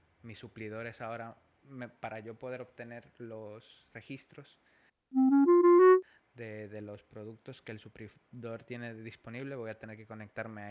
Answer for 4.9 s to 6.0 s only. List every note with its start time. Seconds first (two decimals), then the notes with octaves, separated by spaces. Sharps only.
5.14 C4
5.30 C#4
5.46 F4
5.63 F4
5.79 F#4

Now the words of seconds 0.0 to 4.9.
Mis suplidores ahora, para yo poder obtener los registros